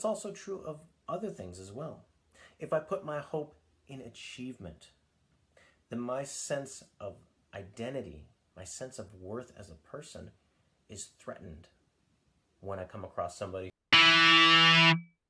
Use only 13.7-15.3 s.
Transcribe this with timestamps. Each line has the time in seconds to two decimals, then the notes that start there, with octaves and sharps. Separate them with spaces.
13.94 E3